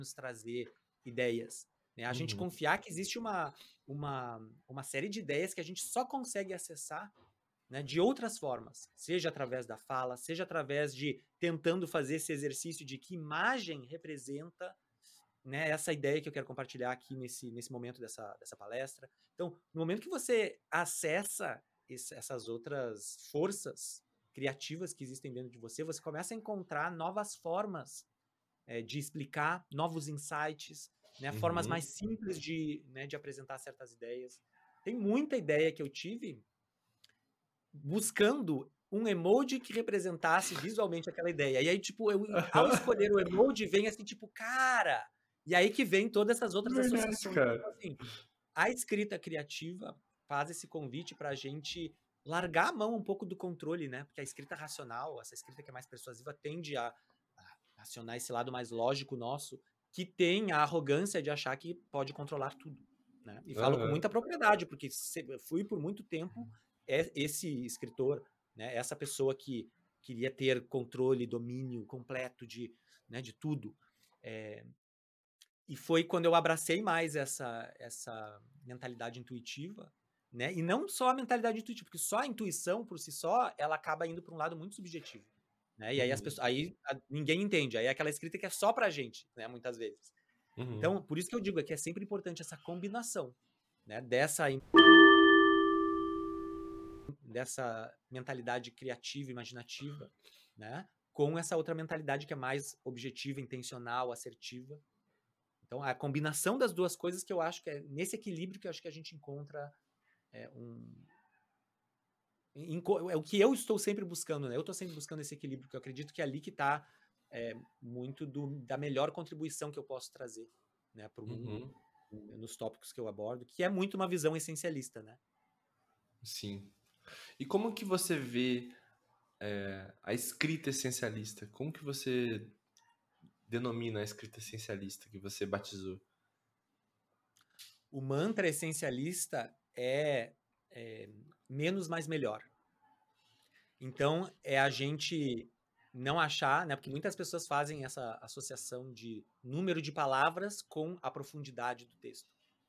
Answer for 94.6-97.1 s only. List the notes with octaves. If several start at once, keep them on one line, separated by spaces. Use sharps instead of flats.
E4 G4 D6 A6 G7